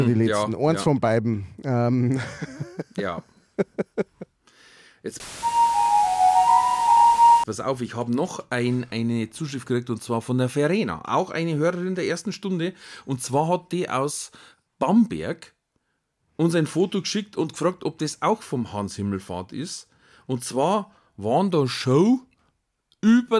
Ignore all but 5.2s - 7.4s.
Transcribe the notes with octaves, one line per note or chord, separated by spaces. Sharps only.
A#5
G#5
F#5
F#5
A#5
B5
A#5
G#5
A#5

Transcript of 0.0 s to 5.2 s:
die Mm, ja, Letzten. Eins ja. von beiden. Ähm, Ja. Jetzt